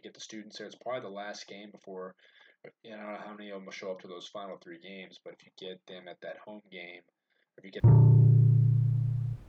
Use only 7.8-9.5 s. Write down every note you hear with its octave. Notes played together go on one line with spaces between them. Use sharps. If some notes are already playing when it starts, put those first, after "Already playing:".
A#2 D3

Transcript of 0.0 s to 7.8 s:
to get the students there. It's probably the last game before, you know, I don't know how many of them will show up to those final three games, but if you get them at that home game, if you get